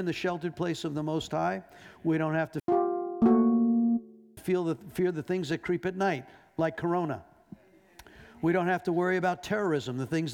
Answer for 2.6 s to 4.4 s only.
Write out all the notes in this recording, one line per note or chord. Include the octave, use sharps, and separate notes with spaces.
F4 G4
A3 A#3 F#4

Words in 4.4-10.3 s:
feel the, fear the things that creep at night, like corona. We don't have to worry about terrorism, the things